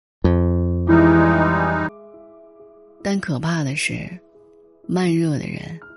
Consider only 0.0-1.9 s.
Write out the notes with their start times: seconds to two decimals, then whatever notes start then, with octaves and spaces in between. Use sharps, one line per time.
0.24 F2
0.88 E3 G3 G#3 D#4 E4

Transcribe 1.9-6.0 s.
但可怕的是，慢热的人